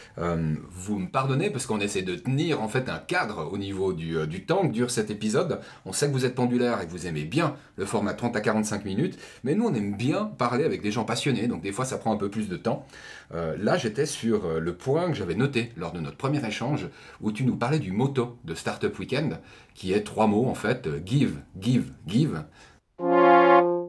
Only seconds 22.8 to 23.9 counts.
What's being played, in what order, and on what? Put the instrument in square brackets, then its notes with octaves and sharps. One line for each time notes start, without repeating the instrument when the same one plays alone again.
[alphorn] F3 [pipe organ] C#4 F4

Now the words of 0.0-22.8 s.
Euh, vous me pardonnez parce qu'on essaie de tenir en fait un cadre au niveau du, euh, du temps que dure cet épisode. On sait que vous êtes pendulaire et que vous aimez bien le format 30 à 45 minutes, mais nous on aime bien parler avec des gens passionnés, donc des fois ça prend un peu plus de temps. Là, j'étais sur le point que j'avais noté lors de notre premier échange où tu nous parlais du motto de Startup Weekend, qui est trois mots en fait euh, give, give, give,